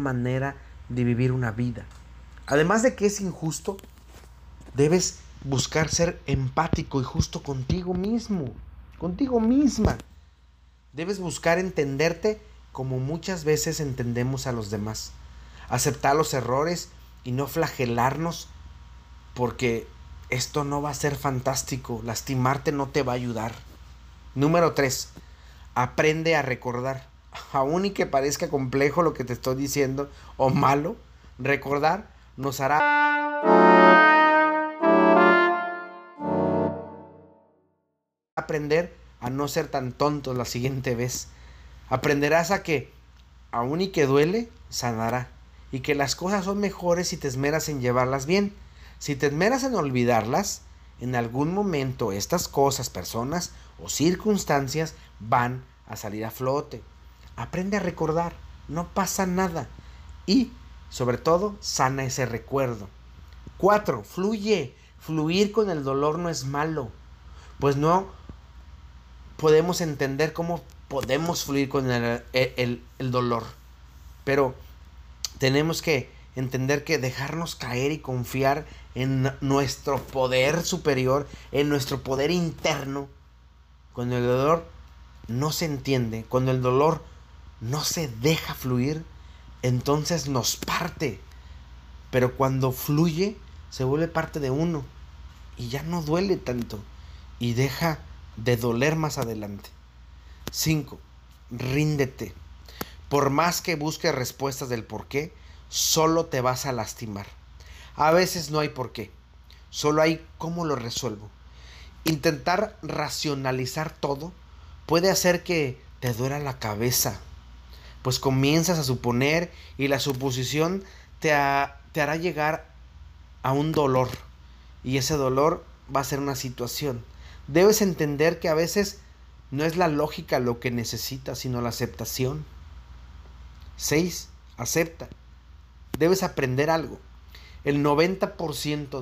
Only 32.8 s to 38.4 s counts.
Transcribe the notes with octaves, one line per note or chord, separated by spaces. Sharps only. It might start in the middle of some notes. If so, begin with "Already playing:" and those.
Already playing: D4
F#3 A3 C#4 D#4 F4 A4
F#3 A3 D4 E4 G4
F4
F#2 D#3 F#3 A3 D4